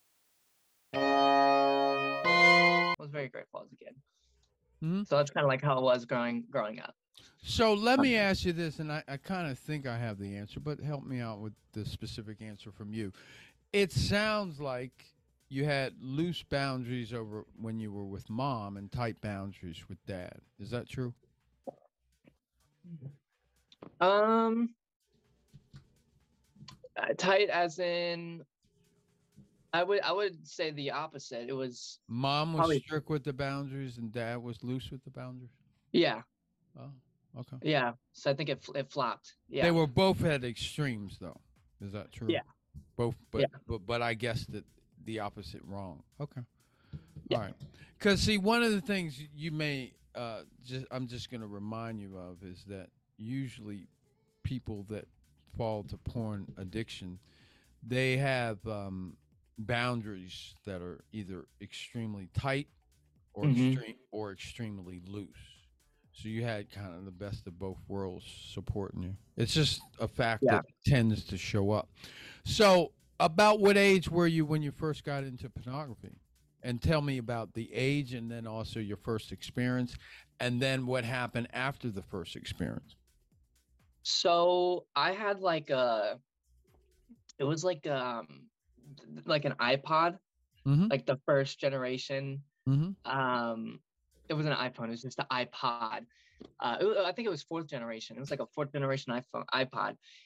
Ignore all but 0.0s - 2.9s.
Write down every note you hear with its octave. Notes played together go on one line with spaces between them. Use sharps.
C#3 D#5
F3 B4 C6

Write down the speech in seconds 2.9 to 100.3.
I was very grateful as a kid. Mm-hmm. So that's kind of like how it was growing growing up. So let me ask you this, and I, I kind of think I have the answer, but help me out with the specific answer from you. It sounds like you had loose boundaries over when you were with mom and tight boundaries with dad. Is that true? Um, uh, tight as in I would I would say the opposite. It was mom was probably, strict with the boundaries and dad was loose with the boundaries. Yeah. Oh, okay. Yeah. So I think it it flopped. Yeah. They were both at extremes though. Is that true? Yeah. Both, but yeah. but but I guess that the opposite wrong. Okay. Yeah. All right. Because see, one of the things you may uh, just I'm just going to remind you of is that usually people that fall to porn addiction, they have um, boundaries that are either extremely tight or mm-hmm. extreme or extremely loose. So you had kind of the best of both worlds supporting you. It's just a fact yeah. that tends to show up. So about what age were you when you first got into pornography? And tell me about the age and then also your first experience and then what happened after the first experience. So I had like a it was like um like an iPod, mm-hmm. like the first generation. Mm-hmm. Um it was an iPhone, it was just an iPod. Uh, it, I think it was fourth generation. It was like a fourth generation iPhone iPod